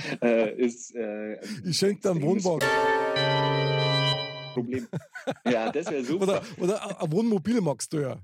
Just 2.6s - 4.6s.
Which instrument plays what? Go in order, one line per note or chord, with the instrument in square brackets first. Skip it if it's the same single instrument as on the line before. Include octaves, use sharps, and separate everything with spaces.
[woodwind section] C4 G4 D#5 [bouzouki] C#4 A4 A#4
[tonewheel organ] C#3 G5 B5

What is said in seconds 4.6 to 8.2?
Problem. Ja, das wäre super. Oder, oder ein Wohnmobil magst du ja.